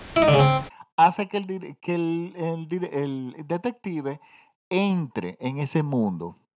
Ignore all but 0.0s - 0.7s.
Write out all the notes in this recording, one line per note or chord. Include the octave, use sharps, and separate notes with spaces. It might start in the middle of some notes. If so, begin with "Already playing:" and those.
E4
D#4
D3
C#3
C4